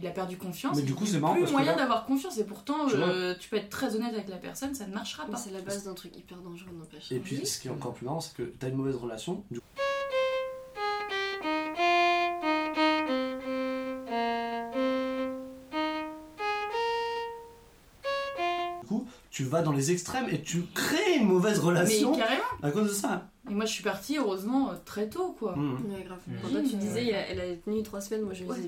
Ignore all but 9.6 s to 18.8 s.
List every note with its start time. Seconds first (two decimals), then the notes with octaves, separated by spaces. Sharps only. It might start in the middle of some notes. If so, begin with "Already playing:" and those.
9.78 C#5
10.11 C5
10.77 G#4
11.10 G4
11.43 D#4
11.76 F4
12.43 D#4
12.75 D#4
13.08 C4
13.41 C4
14.08 A#3
14.73 C4
15.73 D#4
16.39 G#4
16.72 A#4
18.04 C#5
18.37 F4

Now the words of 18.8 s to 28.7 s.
coup, tu vas dans les extrêmes et tu crées une mauvaise Mais relation carrément. à cause de ça. Et moi, je suis partie heureusement euh, très tôt, quoi. Mhm. Ouais, grave. Quand toi tu disais, il a- elle a tenu trois semaines, moi je me disais